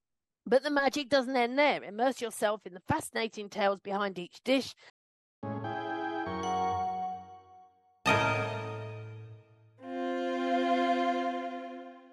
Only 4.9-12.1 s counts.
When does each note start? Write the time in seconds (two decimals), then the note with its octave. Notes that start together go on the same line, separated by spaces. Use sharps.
5.43 A2 G#3 C#4
5.64 E4 G#4 G5
6.26 F#2 A#4 C#6
6.43 F#5
8.06 A2 A#4 D#5 A5
9.82 C4 F4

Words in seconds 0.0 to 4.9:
But the magic doesn't end there. Immerse yourself in the fascinating tales behind each dish